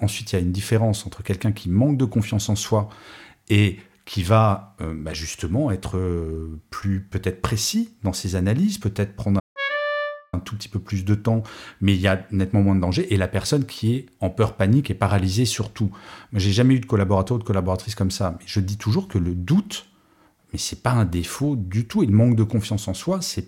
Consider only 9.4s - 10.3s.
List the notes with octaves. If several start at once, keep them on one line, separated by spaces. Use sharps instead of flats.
C#5
D5